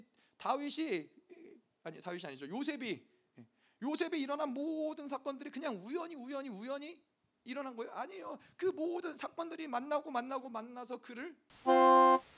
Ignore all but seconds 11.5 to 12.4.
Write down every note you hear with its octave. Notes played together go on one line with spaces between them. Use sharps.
C4 F4 C5